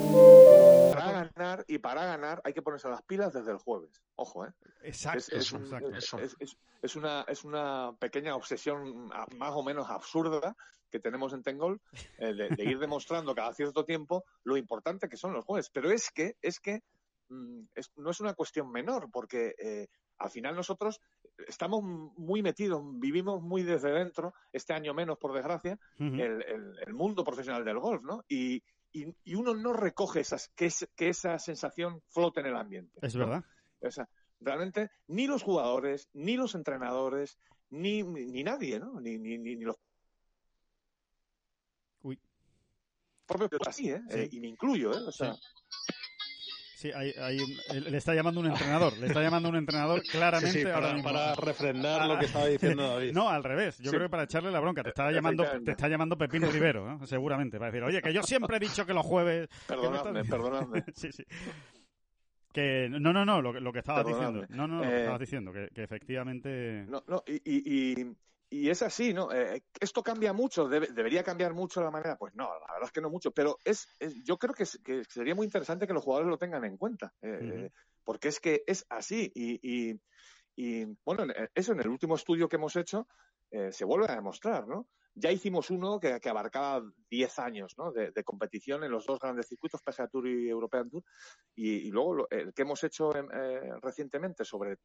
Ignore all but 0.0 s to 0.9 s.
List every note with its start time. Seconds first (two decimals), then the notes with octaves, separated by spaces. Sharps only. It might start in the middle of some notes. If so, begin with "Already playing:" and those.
Already playing: D#3 G#3 D4
0.14 C5
0.45 C3 F3 C4 D5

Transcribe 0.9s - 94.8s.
para hecho ganar y para ganar hay que ponerse las pilas desde el jueves. Ojo, ¿eh? Exacto. Es, es, un, exacto. es, es, es, una es una pequeña obsesión más o menos absurda que tenemos en Tengol eh, de, de, ir demostrando cada cierto tiempo lo importante que son los jueves. Pero es que es que mm, no es una cuestión menor porque eh, al final nosotros estamos muy metidos, vivimos muy desde dentro, este año menos, por desgracia, uh -huh. el, el, el, mundo profesional del golf, ¿no? Y, y, y uno no recoge esas, que, es, que, esa sensación flote en el ambiente. Es verdad. O sea, realmente ni los jugadores, ni los entrenadores, ni, ni, nadie, ¿no? Ni, ni, ni, los Uy. propios así, ¿eh? Sí. eh y me incluyo, ¿eh? O sea, sí. Sí, hay, hay un, le está llamando un entrenador, le está llamando un entrenador claramente sí, sí, para, ahora para, refrendar lo que estaba diciendo David. No, al revés, yo creo que para echarle la bronca, te está llamando, te está llamando Pepino Rivero, ¿no? seguramente, para decir, oye, que yo siempre he dicho que los jueves... Perdonadme, estás... perdonadme. sí, sí. Que, no, no, no, lo, lo que estabas diciendo. No, no, lo que estabas diciendo, que, que efectivamente... No, no, y, y, y y es así, ¿no? Eh, esto cambia mucho, debe, debería cambiar mucho la manera. Pues no, la verdad es que no mucho, pero es, es yo creo que, que, sería muy interesante que los jugadores lo tengan en cuenta, eh, uh -huh. porque es que es así y, y, y, bueno, eso en el último estudio que hemos hecho eh, se vuelve a demostrar, ¿no? Ya hicimos uno que, que abarcaba 10 años ¿no? de, de, competición en los dos grandes circuitos, PGA Tour y European Tour, y, y luego lo, el que hemos hecho en, eh, recientemente sobre